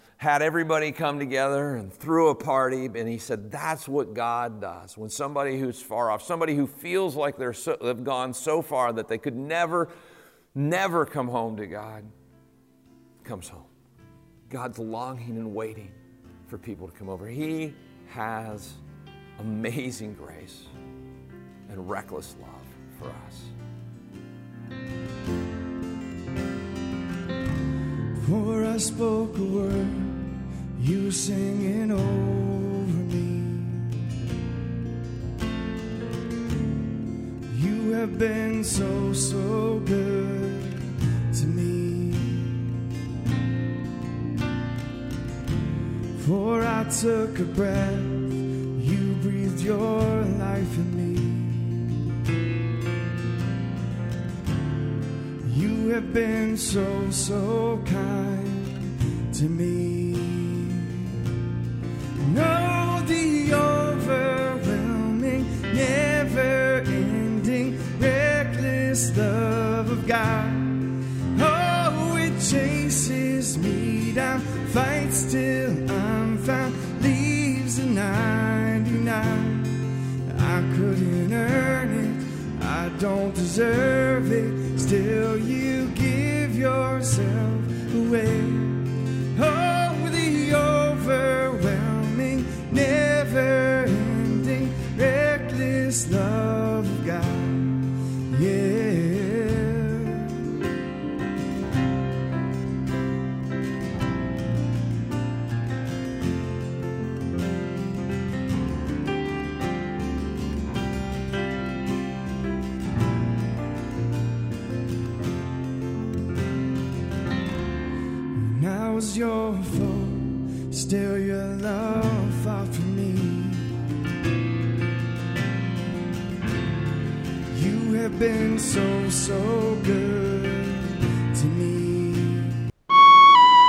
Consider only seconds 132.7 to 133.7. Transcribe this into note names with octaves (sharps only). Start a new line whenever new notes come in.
C#6
B5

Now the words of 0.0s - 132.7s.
had everybody come together and threw a party. And he said, That's what God does. When somebody who's far off, somebody who feels like they're so, they've gone so far that they could never never come home to God comes home. God's longing and waiting for people to come over. He has amazing grace and reckless love for us. For I spoke a word, you singing over me. You have been so, so good For I took a breath, you breathed your life in me. You have been so, so kind to me. Know the overwhelming, never ending reckless love of God. Oh, it chases me down, fights till Found, leaves the 99. I couldn't earn it, I don't deserve it. Still, you give yourself away. Oh, with the overwhelming, never ending, reckless love of God. Yeah. Been so, so good to me.